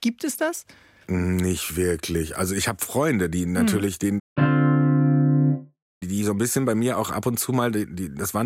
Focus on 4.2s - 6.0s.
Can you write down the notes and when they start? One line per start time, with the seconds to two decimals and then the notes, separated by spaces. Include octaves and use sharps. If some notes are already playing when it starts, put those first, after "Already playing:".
4.38 D3 C4 F4 G4